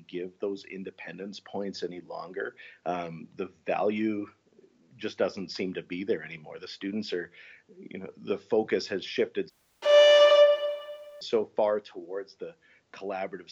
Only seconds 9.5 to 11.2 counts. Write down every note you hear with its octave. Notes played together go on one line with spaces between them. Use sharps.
D5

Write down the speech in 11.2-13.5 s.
so far towards the collaborative